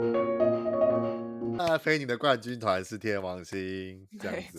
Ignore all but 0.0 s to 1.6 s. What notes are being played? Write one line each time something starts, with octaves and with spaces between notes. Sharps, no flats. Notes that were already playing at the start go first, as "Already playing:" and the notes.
Already playing: A#2 A#4
C#5
A#2 D#5
D#5
C#5
D#5
A#2 C#5
A#2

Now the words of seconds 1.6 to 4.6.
非你的冠军团是天王星，这样子。